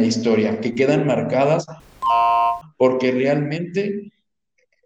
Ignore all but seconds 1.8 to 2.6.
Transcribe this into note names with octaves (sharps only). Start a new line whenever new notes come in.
F5 A#5 C6